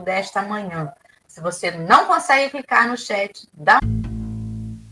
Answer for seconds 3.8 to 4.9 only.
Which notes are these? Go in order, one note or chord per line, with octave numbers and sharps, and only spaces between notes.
A1
A1